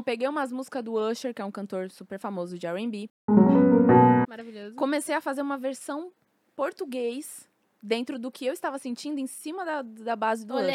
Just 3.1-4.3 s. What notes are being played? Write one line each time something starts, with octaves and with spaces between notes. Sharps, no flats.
G#3
F#3
C#4
B3
A#3
B2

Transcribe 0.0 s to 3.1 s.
Né? Peguei umas músicas do Usher, que é um cantor super famoso de R&B.